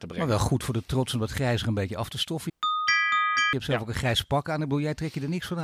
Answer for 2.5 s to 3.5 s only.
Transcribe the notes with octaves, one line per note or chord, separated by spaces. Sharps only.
D#6
G#6 B6 D7 G7
D#6
G#6 B6 D7 G7